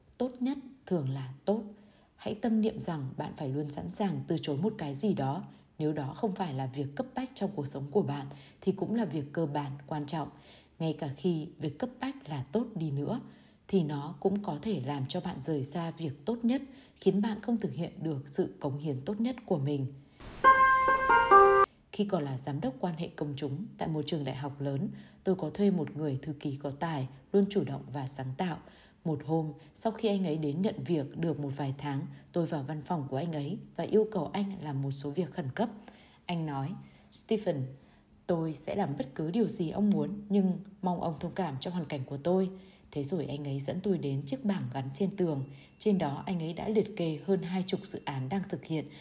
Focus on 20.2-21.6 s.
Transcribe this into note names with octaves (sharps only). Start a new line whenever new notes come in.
C5
C5
A#4
G4